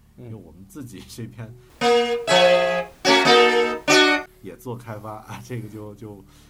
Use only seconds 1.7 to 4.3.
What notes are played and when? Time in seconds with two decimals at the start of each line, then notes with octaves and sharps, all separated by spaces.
1.81 A#3
2.27 F3 G#4 E5
3.05 A3 C#4 F#4
3.25 A#3 D#4 A4
3.88 D4 F#4 D#5